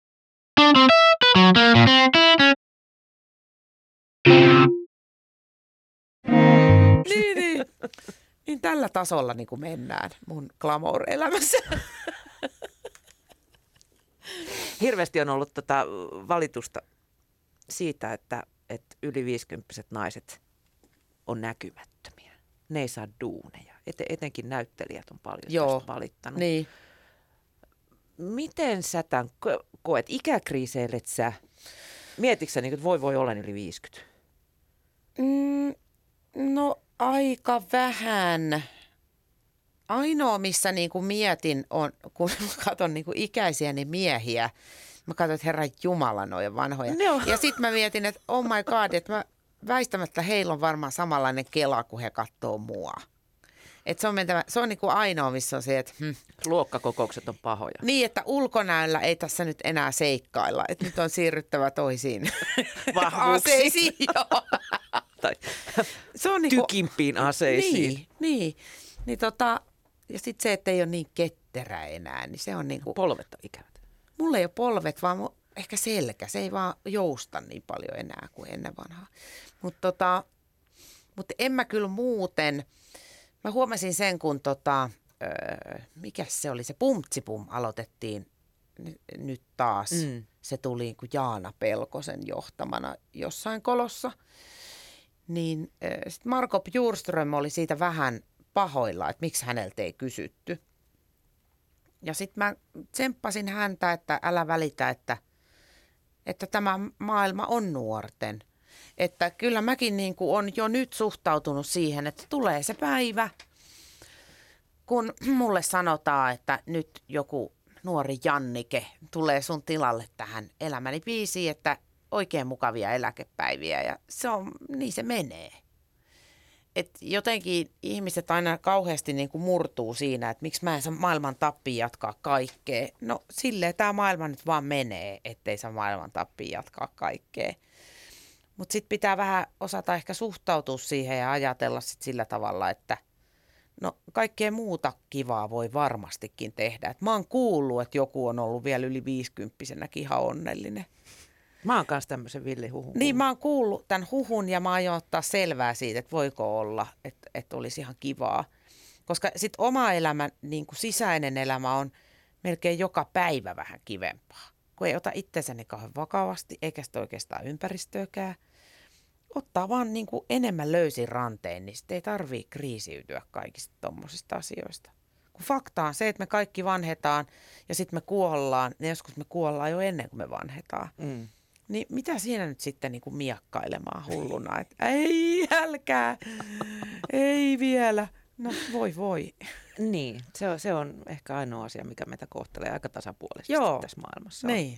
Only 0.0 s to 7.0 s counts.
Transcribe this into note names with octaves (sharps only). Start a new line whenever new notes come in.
D4
C4
E5
B4
F#3
A#3
A#2
C4
E4
C#4
C#3 C4 F4
D#3 A#3 C4 D#4 F5
G2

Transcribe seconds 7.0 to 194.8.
niin, niin. Niin tällä tasolla niin kuin mennään mun glamour-elämässä. Hirveästi on ollut tota valitusta siitä, että, että yli 50 naiset on näkymättömiä. Ne ei saa duuneja. Et, etenkin näyttelijät on paljon Joo, tästä valittanut. Niin miten sä tämän koet? Ikäkriiseilet sä? Mietitkö sä, niin, että voi voi olla yli 50? Mm, no aika vähän. Ainoa, missä niin kuin mietin, on, kun katson niin kuin ikäisiäni miehiä, mä katson, että herra Jumala, noin vanhoja. No. Ja sitten mä mietin, että oh my god, että mä väistämättä heillä on varmaan samanlainen kela, kun he katsoo mua. Et se on, mentävä, se on niinku ainoa, missä on se, että... Hm. Luokkakokoukset on pahoja. Niin, että ulkonäöllä ei tässä nyt enää seikkailla. Että nyt on siirryttävä toisiin aseisiin. tai se on niinku, tykimpiin aseisiin. Niin, niin. niin tota, ja sitten se, että ei ole niin ketterä enää, niin se on niinku... Polvet on ikävät. Mulla ei ole polvet, vaan ehkä selkä. Se ei vaan jousta niin paljon enää kuin ennen vanhaa. Mutta tota, mut en mä kyllä muuten Mä huomasin sen, kun tota, öö, mikä se oli, se Pumtsipum aloitettiin n- nyt taas. Mm. Se tuli kuin Jaana Pelkosen johtamana jossain kolossa. Niin öö, sitten Marko Bjurström oli siitä vähän pahoilla, että miksi häneltä ei kysytty. Ja sitten mä tsemppasin häntä, että älä välitä, että, että tämä maailma on nuorten– että kyllä mäkin niin kuin on jo nyt suhtautunut siihen, että tulee se päivä, kun mulle sanotaan, että nyt joku nuori Jannike tulee sun tilalle tähän elämäni biisiin, että oikein mukavia eläkepäiviä ja se on, niin se menee. Et jotenkin ihmiset aina kauheasti niin kuin murtuu siinä, että miksi mä en saa maailman tappiin jatkaa kaikkea. No silleen tämä maailma nyt vaan menee, ettei saa maailman tappiin jatkaa kaikkea. Mutta sitten pitää vähän osata ehkä suhtautua siihen ja ajatella sit sillä tavalla, että no kaikkea muuta kivaa voi varmastikin tehdä. Et mä oon kuullut, että joku on ollut vielä yli viisikymppisenäkin ihan onnellinen. Mä oon kanssa tämmöisen villihuhun. Niin, mä oon kuullut tämän huhun ja mä aion ottaa selvää siitä, että voiko olla, että, että olisi ihan kivaa. Koska sitten oma elämä, niin kuin sisäinen elämä on melkein joka päivä vähän kivempaa kun ei ota itsensä niin kauhean vakavasti, eikä sitä oikeastaan ympäristöäkään, ottaa vaan niin kuin enemmän löysin ranteen, niin sitten ei tarvii kriisiytyä kaikista tuommoisista asioista. Kun fakta on se, että me kaikki vanhetaan ja sitten me kuollaan, niin joskus me kuollaan jo ennen kuin me vanhetaan. Mm. Niin mitä siinä nyt sitten niin kuin miakkailemaan hulluna, että ei, älkää, ei vielä. No voi voi. Niin, se on, se on ehkä ainoa asia, mikä meitä kohtelee aika tasapuolisesti Joo. tässä maailmassa. Niin.